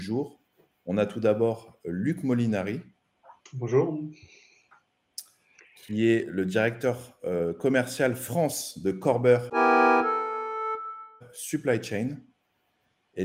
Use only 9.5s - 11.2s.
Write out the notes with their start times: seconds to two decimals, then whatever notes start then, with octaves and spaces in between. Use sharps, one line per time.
9.53 B3 E4 G4 A#4 G#5
10.02 A4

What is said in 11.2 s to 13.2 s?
Supply Chain. Et